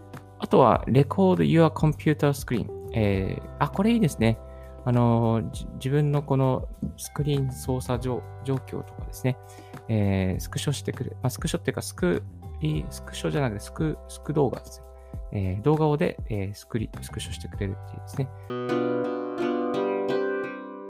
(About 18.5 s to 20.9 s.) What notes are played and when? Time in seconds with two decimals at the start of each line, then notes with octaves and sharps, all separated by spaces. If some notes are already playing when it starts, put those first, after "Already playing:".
Already playing: B2
18.69 B3 D4 F4
19.04 B2
19.38 B3 D4 F4
19.74 G3
20.08 C4 G4 B4
20.44 G3